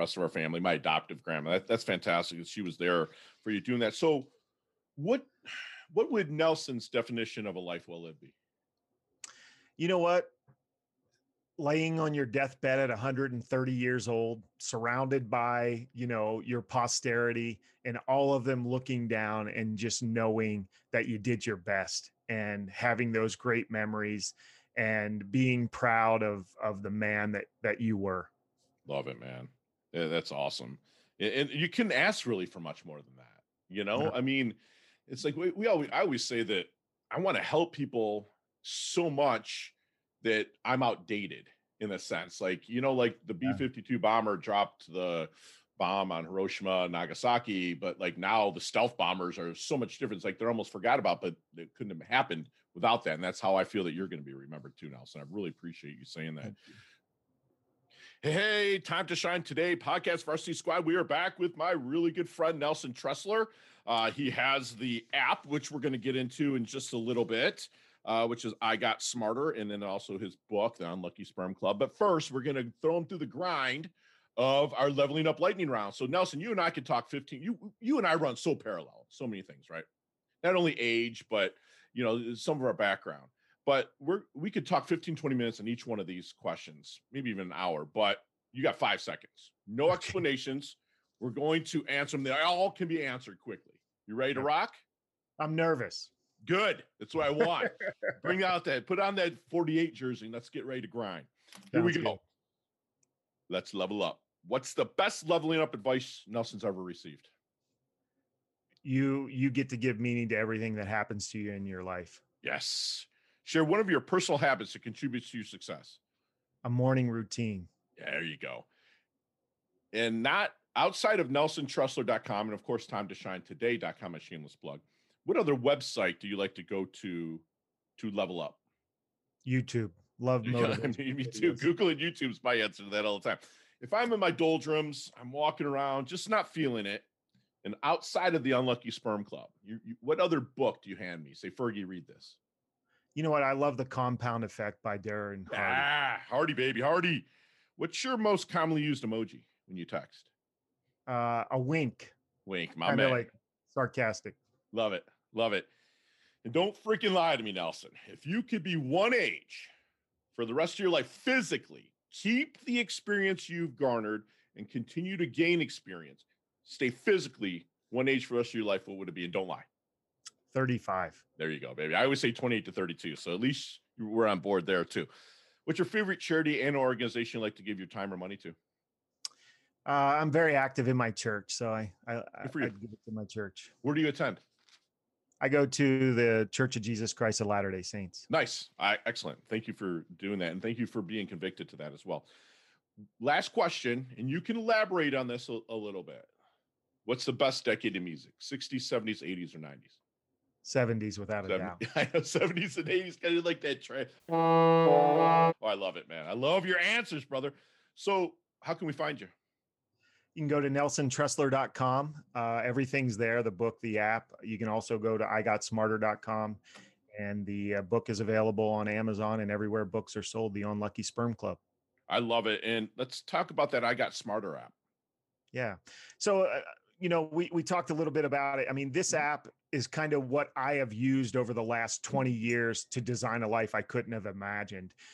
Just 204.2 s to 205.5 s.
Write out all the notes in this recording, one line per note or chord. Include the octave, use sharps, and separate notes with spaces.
E3
D3
E3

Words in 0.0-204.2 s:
rest of our family. My adoptive grandma. That, that's fantastic. She was there for you doing that. So, what what would Nelson's definition of a life well lived be? You know what? Laying on your deathbed at 130 years old, surrounded by, you know, your posterity and all of them looking down and just knowing that you did your best and having those great memories and being proud of of the man that that you were. Love it, man. Yeah, that's awesome. And you couldn't ask really for much more than that. You know, I mean, it's like we, we always I always say that I want to help people so much that I'm outdated in a sense. Like, you know, like the B 52 bomber dropped the bomb on Hiroshima Nagasaki, but like now the stealth bombers are so much different. It's like they're almost forgot about, but it couldn't have happened without that. And that's how I feel that you're going to be remembered too, Nelson. I really appreciate you saying that. Hey, time to shine today. Podcast Varsity Squad. We are back with my really good friend Nelson Tressler. Uh, he has the app, which we're going to get into in just a little bit, uh, which is I Got Smarter, and then also his book, The Unlucky Sperm Club. But first, we're going to throw him through the grind of our leveling up lightning round. So Nelson, you and I could talk 15. You you and I run so parallel, so many things, right? Not only age, but you know, some of our background. But we're we could talk 15, 20 minutes on each one of these questions, maybe even an hour, but you got five seconds. No okay. explanations. We're going to answer them. They all can be answered quickly. You ready to rock? I'm nervous. Good. That's what I want. Bring out that, put on that 48 jersey, and let's get ready to grind. Here Sounds we go. Good. Let's level up. What's the best leveling up advice Nelson's ever received? You you get to give meaning to everything that happens to you in your life. Yes. Share one of your personal habits that contributes to your success. A morning routine. There you go. And not outside of nelsontressler.com and of course time to shine today.com a shameless plug. What other website do you like to go to to level up? YouTube. Love motivation. me too. Google and YouTube's my answer to that all the time if I'm in my doldrums, I'm walking around, just not feeling it, and outside of the Unlucky Sperm Club, you, you, what other book do you hand me? Say, Fergie, read this. You know what? I love the Compound Effect by Darren Hardy. Ah, Hardy, baby, Hardy. What's your most commonly used emoji when you text? Uh, a wink. Wink, my man. Like sarcastic. Love it, love it. And don't freaking lie to me, Nelson. If you could be one age for the rest of your life physically, keep the experience you've garnered and continue to gain experience. Stay physically one age for the rest of your life. What would it be? And don't lie. 35. There you go, baby. I always say 28 to 32. So at least we're on board there too. What's your favorite charity and organization you like to give your time or money to? Uh, I'm very active in my church, so I I, I, I give it to my church. Where do you attend? I go to the Church of Jesus Christ of Latter day Saints. Nice. I, excellent. Thank you for doing that. And thank you for being convicted to that as well. Last question, and you can elaborate on this a, a little bit. What's the best decade of music? 60s, 70s, 80s, or 90s? 70s without a 70, doubt. I know 70s and 80s kind of like that trend.